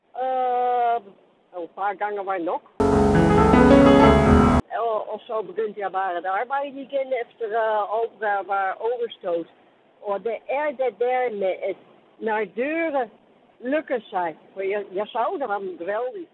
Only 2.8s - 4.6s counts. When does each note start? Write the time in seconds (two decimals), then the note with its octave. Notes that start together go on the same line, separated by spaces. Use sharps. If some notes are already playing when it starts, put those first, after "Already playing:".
Already playing: F#1 C#3 A4
2.92 C#2
3.15 E3
3.30 G#4
3.37 C#2 A4
3.53 B3
3.59 C#3
3.71 C#4
3.81 C#2
3.86 G#4
4.00 A4
4.03 D2 G#4
4.26 E1